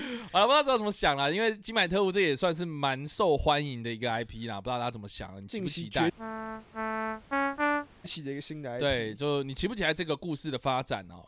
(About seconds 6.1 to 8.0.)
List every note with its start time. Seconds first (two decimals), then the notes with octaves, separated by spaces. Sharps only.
6.19 A3
6.76 A3
7.32 C#4
7.59 D4